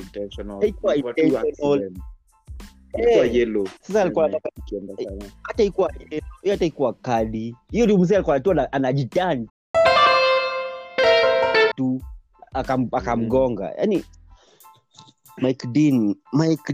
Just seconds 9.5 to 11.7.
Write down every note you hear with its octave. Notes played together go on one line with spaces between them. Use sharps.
E5
C5 F5
D5
C5
C5
A#4 E5
C5
A#4
A4